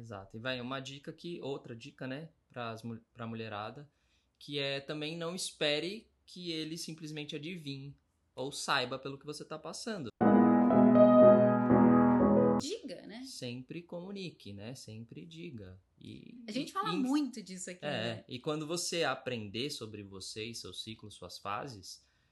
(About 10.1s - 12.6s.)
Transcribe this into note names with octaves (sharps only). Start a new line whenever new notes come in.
A#2 G#3 B3 E4 F#5
B2 G#3 B3 E5
D#5
B2 G#3 B3
E2 B2 G#3 B3
E2 B2 G#3 B3 C#5
B4